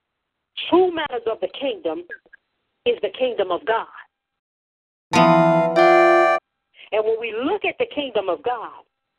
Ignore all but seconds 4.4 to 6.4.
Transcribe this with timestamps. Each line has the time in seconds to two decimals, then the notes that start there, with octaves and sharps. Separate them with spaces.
5.13 E3 F3 B3 E5 F5 A5
5.76 F4 D5 E5 F#5 G5